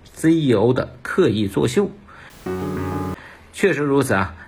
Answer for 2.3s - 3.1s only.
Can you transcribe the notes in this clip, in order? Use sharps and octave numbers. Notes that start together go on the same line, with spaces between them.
F#2 F#4
D3 G#4
F#2
D3